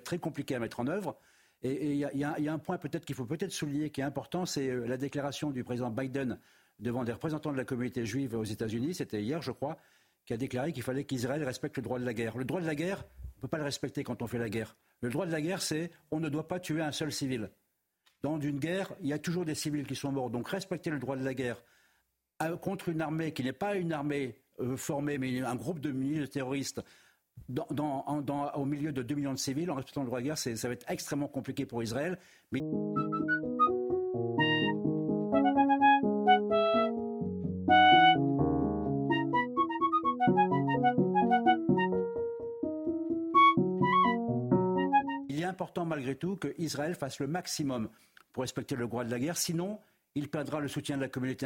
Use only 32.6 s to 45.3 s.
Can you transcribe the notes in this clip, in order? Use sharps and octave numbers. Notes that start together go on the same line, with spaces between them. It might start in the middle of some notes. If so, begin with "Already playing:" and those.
Already playing: D#3
G#3
D#3 E6
E6
D#4
F#6
B3
D#6
F#4
F#4
A#2
D#3 A#5
G#3
D#3
G#3
C#4 E5
F#5
C#4 G#5
G#5
C#4 G#5
G#3
G#4 F#5
G#4 E5
A#3
G#4
F#2
F#2
D#4 F#5
E3
C#3
D#2
G#3
C#3
E4 A#5
B3 B5
E4 C#6
A#5
E4 C#6
D#6
B3 C#6
F#5
F#3
G#5
C#3 B5
A#5
B3
F#5
F#3
G#5
A#3
F#5
E4 F#5
F#3
A#5
A#4
A#4
A#4
D#4
E4
E4
E4 C#6
F#3
F#3 B5
C#6
A#3 B5
B2
F#3
C#4 A#5
G#5
C#4
A#5